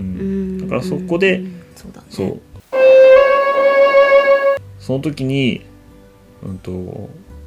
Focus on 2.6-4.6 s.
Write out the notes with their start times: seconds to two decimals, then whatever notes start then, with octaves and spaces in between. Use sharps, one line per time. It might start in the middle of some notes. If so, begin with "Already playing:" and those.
2.75 C5
3.16 C#5
3.57 C#5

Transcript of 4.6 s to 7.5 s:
その時に、うん、と